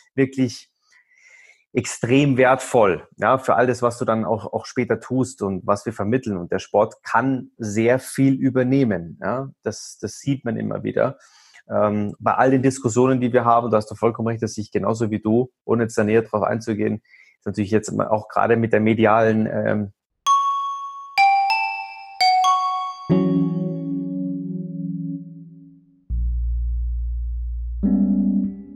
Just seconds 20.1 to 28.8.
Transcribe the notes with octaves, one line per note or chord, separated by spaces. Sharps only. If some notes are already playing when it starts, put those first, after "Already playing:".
C#6
G5
A5
F#5
C#6
E3 F#3 C#4
A#1
G3 G#3 B3 C#4